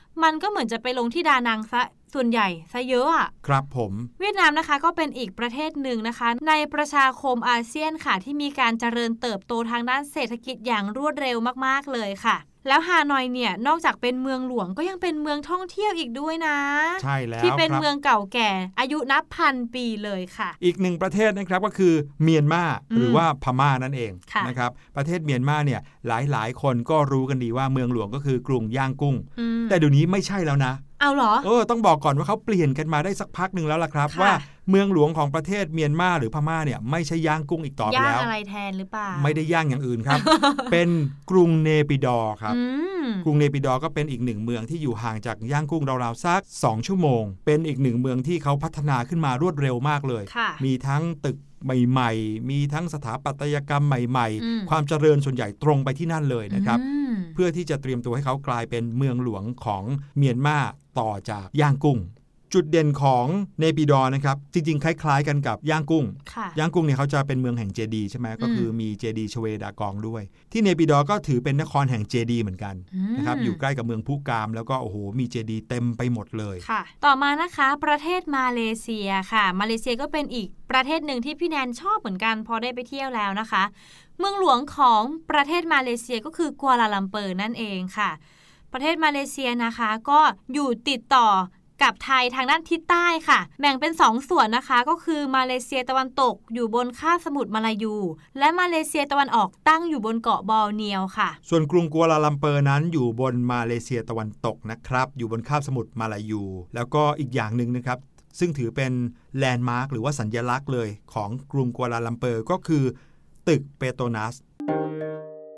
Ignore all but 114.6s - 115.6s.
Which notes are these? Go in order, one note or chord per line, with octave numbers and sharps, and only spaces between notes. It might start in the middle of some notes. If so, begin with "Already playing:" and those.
Already playing: D4
D#3 G4 C5 D#5 G5
A#4
D#5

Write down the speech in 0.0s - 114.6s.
มันก็เหมือนจะไปลงที่ดานังซะส่วนใหญ่ซะเยอะอะครับผม เวียดนามนะคะก็เป็นอีกประเทศหนึ่งนะคะ ในประชาคมอาเซียนค่ะ ที่มีการเจริญเติบโตทางด้านเศรษฐกิจอย่างรวดเร็วมากๆเลยค่ะแล้วฮานอยเนี่ยนอกจากเป็นเมืองหลวงก็ยังเป็นเมืองท่องเที่ยวอีกด้วยนะใช่แล้วที่เป็นครับเมืองเก่าแก่อายุนับพันปีเลยค่ะ อีกหนึ่งประเทศนะครับก็คือเมียนมาอืมหรือว่าพม่านั่นเองค่ะนะครับประเทศเมียนมาเนี่ยหลายๆ คนก็รู้กันดีว่าเมืองหลวงก็คือกรุงย่างกุ้งอืมแต่เดี๋ยวนี้ไม่ใช่แล้วนะ เอาเหรอเออต้องบอกก่อนว่าเขาเปลี่ยนกันมาได้สักพักหนึ่งแล้วล่ะครับค่ะว่าเมืองหลวงของประเทศเมียนมาหรือพม่าเนี่ยไม่ใช่ย่างกุ้งอีกต่อไปย่างแล้วอะไรแทนหรือเปล่าไม่ได้ย่างอย่างอื่นครับเป็นกรุงเนปิดอร์ครับอื มกรุงเนปิดอร์ก็เป็นอีกหนึ่งเมืองที่อยู่ห่างจากย่างกุ้งราวๆสัก2 ชั่วโมง เป็นอีกหนึ่งเมืองที่เขาพัฒนาขึ้นมารวดเร็วมากเลยค่ะมีทั้งตึกใหม่ๆ มีทั้งสถาปัตยกรรมใหม่อืมๆความเจริญส่วนใหญ่ตรงไปที่นั่นเลยนะครับอืมเพื่อที่จะเตรียมตัวให้เขากลายเป็นเมืองหลวงของ เมียนมาต่อจากย่างกุ้งจุดเด่นของเนปิดอร์นะครับ จริงๆ คล้ายๆ กันกับย่างกุ้งค่ะย่างกุ้งเนี่ยเขาจะเป็นเมืองแห่งเจดีย์ใช่ไหมก็คือมีเจดีย์ชเวดากองด้วย ที่เนปิดอร์ก็ถือเป็นนครแห่งเจดีย์เหมือนกันอืมนะครับอยู่ใกล้กับเมืองพุกาม แล้วก็โอ้โหมีเจดีย์เต็มไปหมดเลยคค่ะ ต่อมานะคะประเทศมาเลเซียค่ะ มาเลเซียก็เป็นอีกประเทศหนึ่งที่พี่แนนชอบเหมือนกัน พอได้ไปเที่ยวแล้วนะคะเมืองหลวงของประเทศมาเลเซียก็คือกัวลาลัมเปอร์นั่นเองค่ะประเทศมาเลเซียนะคะก็อยู่ติดต่อกับไทยทางด้านทิศใต้ค่ะ แบ่งเป็นสองส่วนนะคะ ก็คือมาเลเซียตะวันตกอยู่บนคาบสมุทรมาลายูและมาเลเซียตะวันออกตั้งอยู่บนเกาะบอร์เนียวค่ะ ส่วนกรุงกัวลาลัมเปอร์นั้นอยู่บนมาเลเซียตะวันตกนะครับ อยู่บนคาบสมุทรมาลายูแล้วก็อีกอย่างหนึ่งนะครับซึ่งถือเป็นแลนด์มาร์คหรือว่าสัญลักษณ์เลยของกรุงกัวลาลัมเปอร์ก็คือตึกเปโตนัส